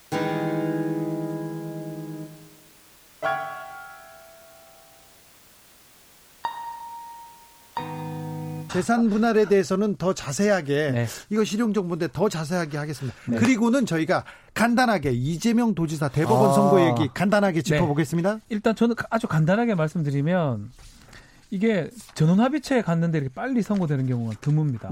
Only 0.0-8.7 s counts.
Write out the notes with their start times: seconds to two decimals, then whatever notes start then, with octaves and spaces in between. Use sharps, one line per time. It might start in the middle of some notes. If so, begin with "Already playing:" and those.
0.12 D#3 E3 G3 G#3 D#4
3.22 E5 F#5 G5 C#6 F6 G#6
6.45 A#5
7.77 G#2 D#3 B3 A#5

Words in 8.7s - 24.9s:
재산 분할에 대해서는 더 자세하게 네. 이거 실용 정보인데 더 자세하게 하겠습니다. 네. 그리고는 저희가 간단하게 이재명 도지사 대법원 아. 선거 얘기 간단하게 네. 짚어보겠습니다. 일단 저는 아주 간단하게 말씀드리면 이게 전원 합의체에 갔는데 이렇게 빨리 선고되는 경우가 드뭅니다.